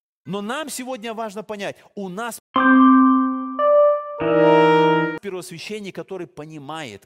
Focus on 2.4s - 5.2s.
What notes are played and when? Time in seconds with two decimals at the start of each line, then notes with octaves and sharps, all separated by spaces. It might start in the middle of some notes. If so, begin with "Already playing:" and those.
2.56 C4 C6 D6 G6
3.59 D5
4.21 E3 D#4 E4 A#4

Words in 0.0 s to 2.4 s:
но нам сегодня важно понять, у нас